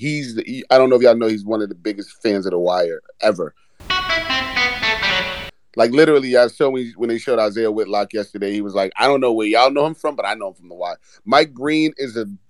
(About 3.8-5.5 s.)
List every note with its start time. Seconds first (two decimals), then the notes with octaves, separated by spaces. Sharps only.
3.90 F#4
4.10 E4
4.30 C4
4.57 B3
4.83 A3
5.03 G3
5.10 F#3